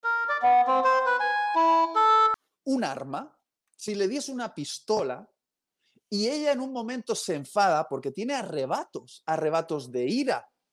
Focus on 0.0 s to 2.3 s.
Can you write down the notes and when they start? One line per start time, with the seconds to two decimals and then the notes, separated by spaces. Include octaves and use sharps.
0.04 A#4
0.29 D5
0.42 B3
0.67 C4
0.84 C5
1.06 B4
1.20 G#5
1.55 E4
1.95 A4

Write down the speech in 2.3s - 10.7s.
un arma, si le diese una pistola, y ella en un momento se enfada porque tiene arrebatos, arrebatos de ira.